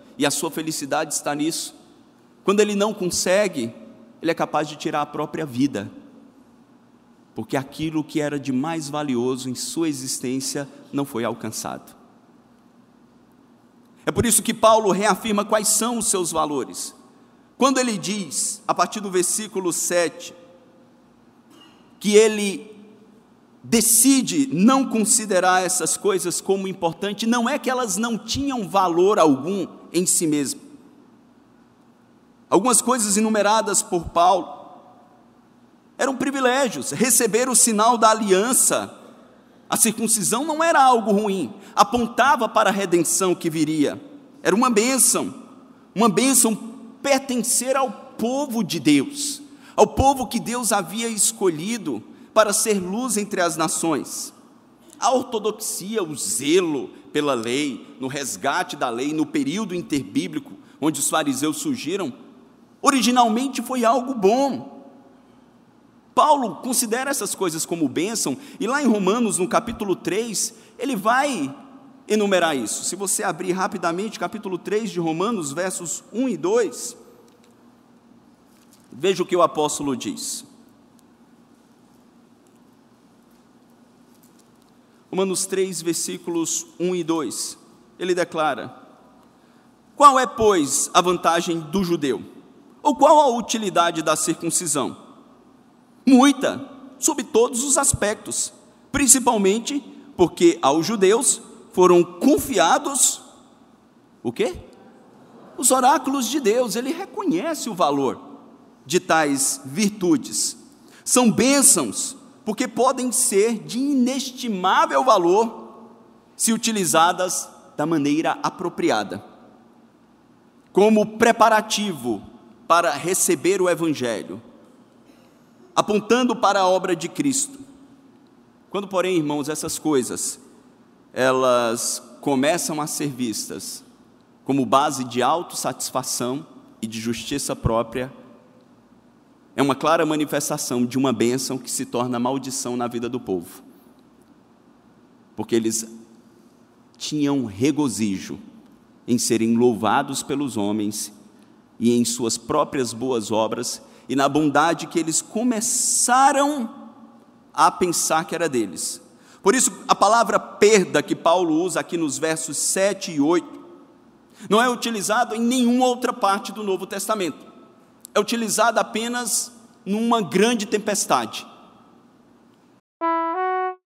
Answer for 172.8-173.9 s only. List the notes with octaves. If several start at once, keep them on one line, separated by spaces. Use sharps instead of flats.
E4
F#4